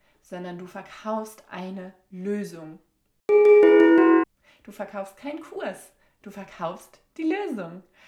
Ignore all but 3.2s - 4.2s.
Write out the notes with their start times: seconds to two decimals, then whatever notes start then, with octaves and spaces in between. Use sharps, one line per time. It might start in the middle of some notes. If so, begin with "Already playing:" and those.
3.29 G#4
3.45 G#4
3.63 E4 B4
3.80 E4
3.98 F#4